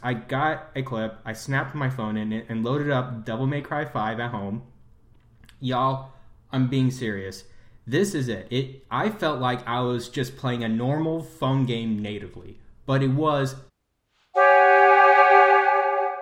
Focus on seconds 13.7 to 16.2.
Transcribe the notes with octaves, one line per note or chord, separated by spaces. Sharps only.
G4 C#5 F#5 G#5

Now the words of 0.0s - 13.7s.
I got a clip, I snapped my phone in it, and loaded up Devil May Cry 5 at home. Y'all, I'm being serious. This is it. It I felt like I was just playing a normal phone game natively, but it was